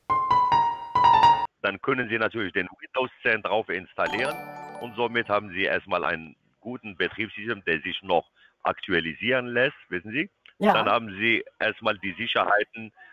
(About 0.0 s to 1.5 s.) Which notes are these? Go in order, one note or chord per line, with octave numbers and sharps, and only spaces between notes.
C6
B5
A#5
B5
A#5
A5
A#5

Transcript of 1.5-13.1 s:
dann können Sie natürlich den Windows 10 drauf installieren und somit haben Sie erstmal einen guten Betriebssystem, der sich noch aktualisieren lässt, wissen Sie. Dann Ja, haben Sie erstmal die Sicherheiten,